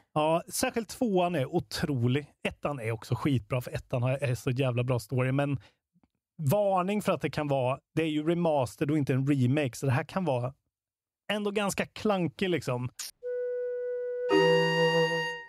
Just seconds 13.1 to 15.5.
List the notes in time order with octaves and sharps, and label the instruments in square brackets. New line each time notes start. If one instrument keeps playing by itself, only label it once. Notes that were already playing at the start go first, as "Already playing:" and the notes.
[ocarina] B4
[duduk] E3 [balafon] D#4 G4 [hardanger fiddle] A#5